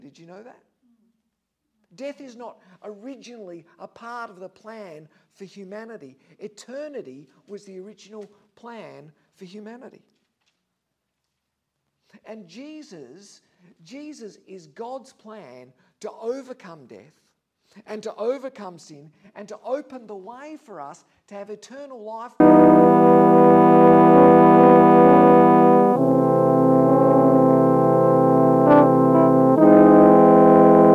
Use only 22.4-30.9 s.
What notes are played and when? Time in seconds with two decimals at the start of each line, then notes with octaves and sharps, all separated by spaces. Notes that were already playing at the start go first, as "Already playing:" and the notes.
Already playing: E3 G3 B3 D#4
24.12 C#4
24.57 C4
25.02 C#4
25.94 C3 E3 A3 C4 C#4
26.85 C#4
28.67 D4
29.13 E4
29.58 E3 G#3 C4 D#4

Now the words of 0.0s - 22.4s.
Did you know that? Death is not originally a part of the plan for humanity. Eternity was the original plan for humanity. And Jesus, Jesus is God's plan to overcome death and to overcome sin and to open the way for us to have eternal life